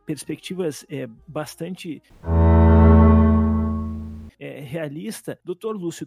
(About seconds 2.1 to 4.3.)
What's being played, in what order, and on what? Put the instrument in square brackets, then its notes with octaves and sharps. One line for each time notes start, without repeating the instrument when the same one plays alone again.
[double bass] E2 A3